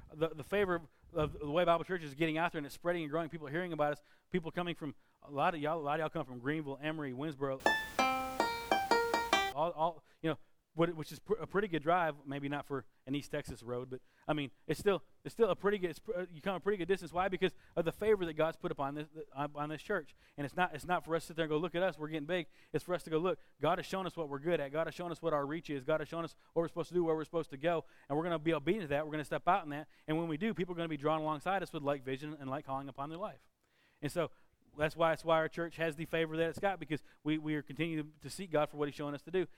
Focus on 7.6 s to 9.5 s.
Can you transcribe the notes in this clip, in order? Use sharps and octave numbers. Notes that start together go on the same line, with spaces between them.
A5
C4
A#4
G5
A#4
A#4
G4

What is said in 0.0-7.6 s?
The, the favor of the way Bible Church is getting out there and it's spreading and growing. People are hearing about us. People coming from a lot of y'all. A lot of y'all come from Greenville, Emory, Winnsboro.